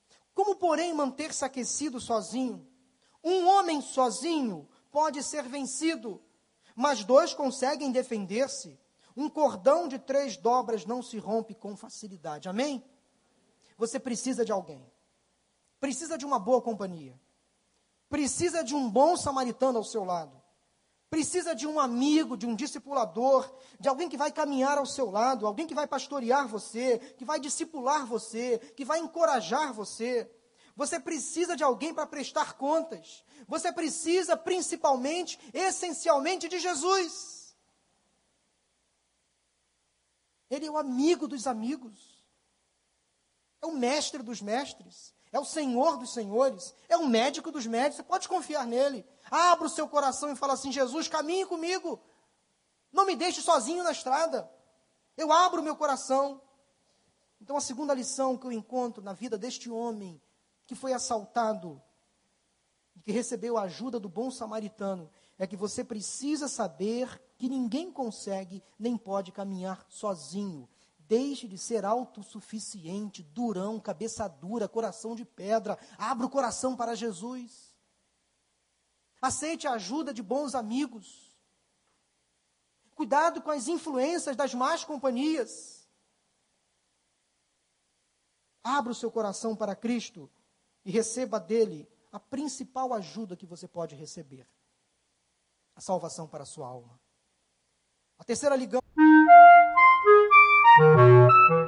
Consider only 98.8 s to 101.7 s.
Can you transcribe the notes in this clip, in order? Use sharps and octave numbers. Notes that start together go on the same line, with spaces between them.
D#4
F5
C6
G#4
D6
A#5
D#3
B2
E6
E3